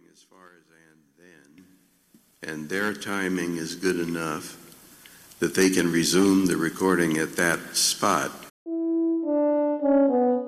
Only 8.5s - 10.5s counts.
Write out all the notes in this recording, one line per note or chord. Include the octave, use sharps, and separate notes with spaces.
E4
D4
C#4
B3